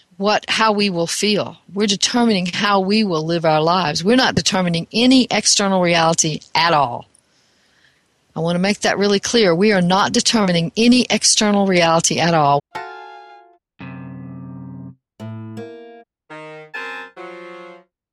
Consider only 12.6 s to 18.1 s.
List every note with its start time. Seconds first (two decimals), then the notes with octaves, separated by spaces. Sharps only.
12.75 F4 F#4 A4 F5 G#5 A5
13.80 F#2 C3
15.20 A2
15.57 A#3
16.30 D#3
16.74 F#2 C4 A#4 C5 G#5 A5
17.17 F3 F#3